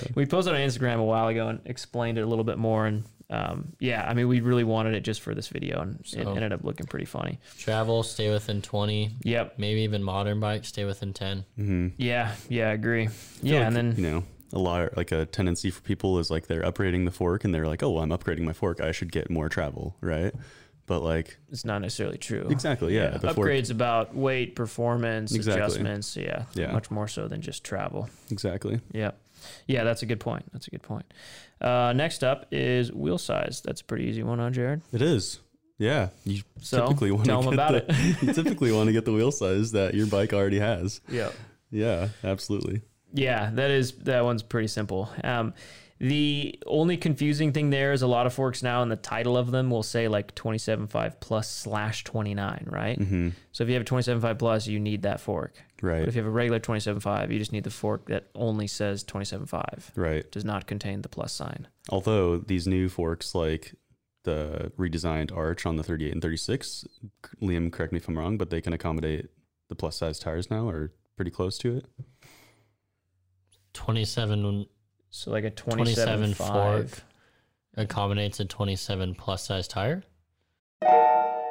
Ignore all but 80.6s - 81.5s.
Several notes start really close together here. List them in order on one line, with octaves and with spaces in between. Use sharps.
D#5 F#5 A5 A#4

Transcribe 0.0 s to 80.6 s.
We posted on Instagram a while ago and explained it a little bit more. And um, yeah, I mean, we really wanted it just for this video, and it ended up looking pretty funny. Travel, stay within 20. Yep. Maybe even modern bike, stay within 10. Mm-hmm. Yeah. Yeah. I agree. I Yeah, like, and then you know, a lot like a tendency for people is like they're upgrading the fork and they're like, oh, well, I'm upgrading my fork. I should get more travel, right? But like, it's not necessarily true. exactly, yeah. the fork, Upgrades about weight, performance, Exactly. adjustments. Yeah. Yeah. Much more so than just travel. exactly. Yeah. Yeah, that's a good point. That's a good point. Uh, next up is wheel size. That's a pretty easy one on Jared. It is. Yeah, you So typically want tell to get about the, you typically want to get the wheel size that your bike already has. Yeah. Yeah, absolutely. Yeah, that is that one's pretty simple. Um, the only confusing thing there is a lot of forks now in the title of them will say like 27.5 plus slash 29, right? hmm So if you have a 27.5 plus, you need that fork. Right. But if you have a regular 27.5, you just need the fork that only says 27.5. Right. Does not contain the plus sign. Although these new forks, like the redesigned arch on the 38 and 36, Liam, correct me if I'm wrong, but they can accommodate the plus size tires now, or pretty close to it. 27, So like a 27 27.5. fork accommodates a 27 plus size tire.